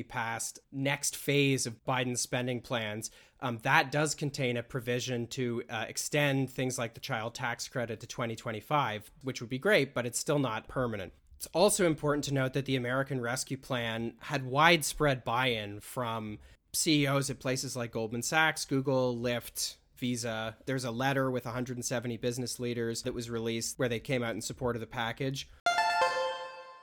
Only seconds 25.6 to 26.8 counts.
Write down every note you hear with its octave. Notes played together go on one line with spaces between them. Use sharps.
F5
A5
A5
C5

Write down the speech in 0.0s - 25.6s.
passed next phase of Biden's spending plans, um, that does contain a provision to uh, extend things like the child tax credit to 2025, which would be great, but it's still not permanent. It's also important to note that the American Rescue Plan had widespread buy in from CEOs at places like Goldman Sachs, Google, Lyft, Visa. There's a letter with 170 business leaders that was released where they came out in support of the package.